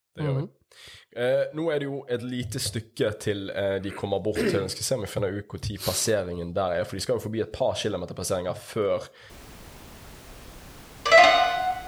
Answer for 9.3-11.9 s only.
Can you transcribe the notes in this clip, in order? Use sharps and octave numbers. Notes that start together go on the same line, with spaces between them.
D5
E5
F4
F#5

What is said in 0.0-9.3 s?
det gjør vi. Mhm. Eh, nå er det jo et lite stykke til eh, de kommer bort til Jeg skal se om jeg finner ut når passeringen der er. For de skal jo forbi et par kilometer passeringer før